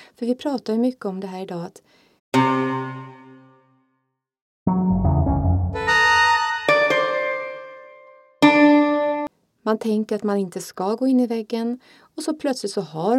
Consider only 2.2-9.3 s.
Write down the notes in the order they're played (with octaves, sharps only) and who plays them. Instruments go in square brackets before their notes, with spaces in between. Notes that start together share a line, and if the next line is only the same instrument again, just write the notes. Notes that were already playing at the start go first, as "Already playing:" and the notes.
[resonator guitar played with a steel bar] C3
[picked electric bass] F#3
G1
F1 E2 C#3
G1 C#2 C#4
F2
[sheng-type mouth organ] A4 B4
[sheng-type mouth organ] A5 D#6 F#6 [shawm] A#5
[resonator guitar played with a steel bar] D5
C5
D4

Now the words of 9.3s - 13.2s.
man tänker att man inte ska gå in i väggen och så plötsligt så har